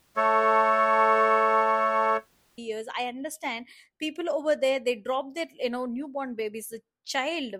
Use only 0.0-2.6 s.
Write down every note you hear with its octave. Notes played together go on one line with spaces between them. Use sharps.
A3 A4 C#5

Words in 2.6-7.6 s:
years. I understand people over there they drop their you know newborn babies, the child